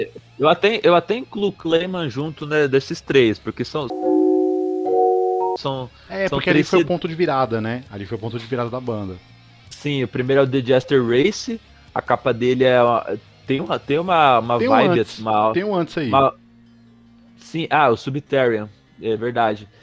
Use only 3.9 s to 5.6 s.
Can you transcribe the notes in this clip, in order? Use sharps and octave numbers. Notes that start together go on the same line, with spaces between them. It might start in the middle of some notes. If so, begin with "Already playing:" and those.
Already playing: D#4 F#4 C5 F#5
D#4 F#4 C5
F#4 A#4 C#5 F#5
A#5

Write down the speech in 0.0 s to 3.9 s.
É, eu até, eu até incluo Clayman junto né, desses três, porque são.